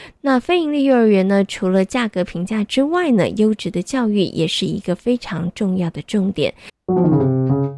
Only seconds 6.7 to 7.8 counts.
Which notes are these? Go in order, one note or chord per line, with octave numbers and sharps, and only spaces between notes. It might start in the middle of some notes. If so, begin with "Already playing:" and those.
F#3
F3
D#3
C#3
C3
C#3